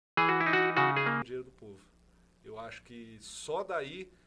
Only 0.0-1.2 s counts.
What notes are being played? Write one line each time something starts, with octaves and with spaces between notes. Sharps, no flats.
E3 G#4
F#4
E4
D#4
F#4
C#3 F#4
G#4
A#3